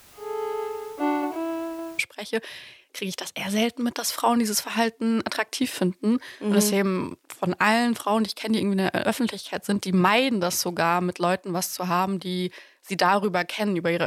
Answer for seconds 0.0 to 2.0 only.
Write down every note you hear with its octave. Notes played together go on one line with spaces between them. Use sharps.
G#4 A4
D4 F#4
E4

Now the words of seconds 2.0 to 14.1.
spreche, kriege ich das eher selten mit, dass Frauen dieses Verhalten attraktiv finden. Mhm. Und deswegen von allen Frauen, die ich kenne, die irgendwie in der Öffentlichkeit sind, die meiden das sogar, mit Leuten was zu haben, die sie darüber kennen, über ihre